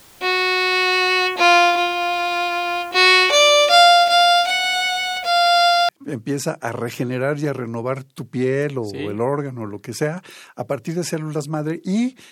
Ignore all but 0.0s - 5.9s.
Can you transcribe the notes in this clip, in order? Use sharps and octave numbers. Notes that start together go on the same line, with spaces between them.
F#4
F4
F4
F#4
D5
F5
F5
F#5
F5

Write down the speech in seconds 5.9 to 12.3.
empieza a regenerar y a renovar tu piel o Sí. el órgano o lo que sea a partir de células madre y